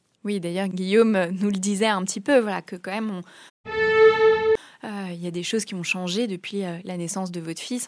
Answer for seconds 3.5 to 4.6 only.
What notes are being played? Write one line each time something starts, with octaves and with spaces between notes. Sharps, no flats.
A4